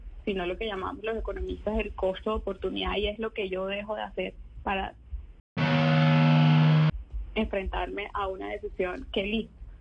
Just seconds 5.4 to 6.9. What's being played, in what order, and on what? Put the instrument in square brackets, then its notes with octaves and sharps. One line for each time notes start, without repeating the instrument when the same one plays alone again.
[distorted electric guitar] D#3 C#5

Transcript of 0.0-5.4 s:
sino lo que llamamos los economistas el costo de oportunidad y es lo que yo dejo de hacer para